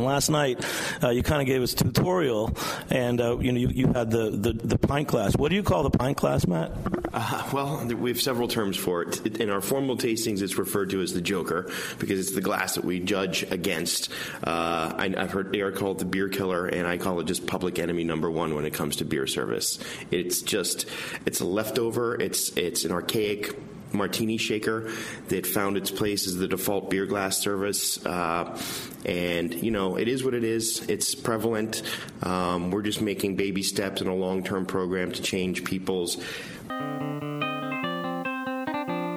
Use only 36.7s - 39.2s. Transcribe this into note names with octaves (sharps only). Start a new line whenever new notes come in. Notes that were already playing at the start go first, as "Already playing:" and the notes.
Already playing: C4 D#5
D3
D3
D3
C4 D#5
C4
C5
F3 D5
C4
C4 C5
C4
C4 D#4
D4
F3 D4